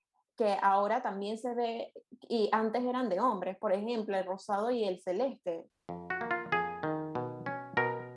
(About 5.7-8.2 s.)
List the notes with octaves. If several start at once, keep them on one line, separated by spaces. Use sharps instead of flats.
F2
F#4
A#3
F4
F2 G#4
D#3
B2
C#4
B2 A#4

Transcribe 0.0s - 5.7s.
que ahora también se ve, y antes eran de hombres, por ejemplo, el rosado y el celeste.